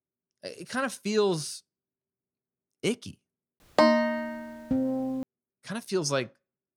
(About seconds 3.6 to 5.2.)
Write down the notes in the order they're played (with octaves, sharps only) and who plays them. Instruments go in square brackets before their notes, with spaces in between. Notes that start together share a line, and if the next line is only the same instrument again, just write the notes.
[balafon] A#3 C6 [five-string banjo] D#4
[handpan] C4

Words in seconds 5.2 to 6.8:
Kind of feels like